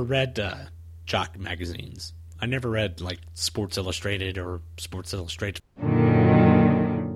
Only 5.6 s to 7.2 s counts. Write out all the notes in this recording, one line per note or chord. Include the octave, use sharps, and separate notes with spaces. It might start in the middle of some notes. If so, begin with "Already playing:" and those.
F#2 A#2 D3 D#3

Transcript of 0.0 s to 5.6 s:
read uh, jock magazines. I never read like Sports Illustrated or Sports Illustrated